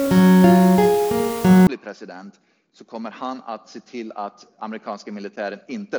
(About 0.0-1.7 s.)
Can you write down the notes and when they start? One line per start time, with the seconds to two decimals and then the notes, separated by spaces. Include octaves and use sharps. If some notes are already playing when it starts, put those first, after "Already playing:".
Already playing: C#4
0.11 F#3
0.44 F4
0.78 G#4
1.11 A#3
1.44 F#3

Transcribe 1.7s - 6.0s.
blir president så kommer han att se till att amerikanska militären inte